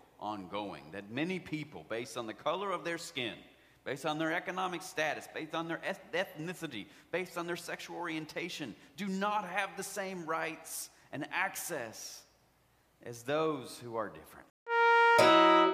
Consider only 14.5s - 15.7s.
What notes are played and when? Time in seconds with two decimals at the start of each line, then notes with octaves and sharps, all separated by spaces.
14.69 A#4
15.18 F#3 D#4 E4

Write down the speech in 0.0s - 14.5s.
ongoing. That many people, based on the color of their skin, based on their economic status, based on their ethnicity, based on their sexual orientation, do not have the same rights and access as those who are different.